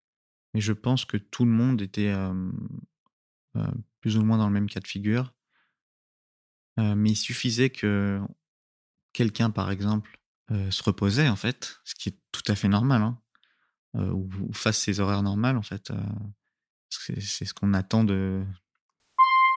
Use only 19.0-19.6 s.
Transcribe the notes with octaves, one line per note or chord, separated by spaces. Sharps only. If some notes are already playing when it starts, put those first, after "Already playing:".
C6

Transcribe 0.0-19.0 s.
Mais je pense que tout le monde était plus ou moins dans le même cas de figure. Euh, mais il suffisait que quelqu'un, par exemple, euh, se reposait, en fait, ce qui est tout à fait normal, hein, euh, ou, fasse ses horaires normales, en fait. c'est ce qu'on attend de